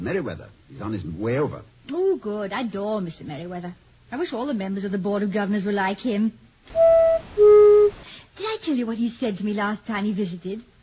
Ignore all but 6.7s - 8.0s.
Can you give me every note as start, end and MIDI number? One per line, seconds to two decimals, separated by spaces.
6.76 7.16 76
7.37 7.85 68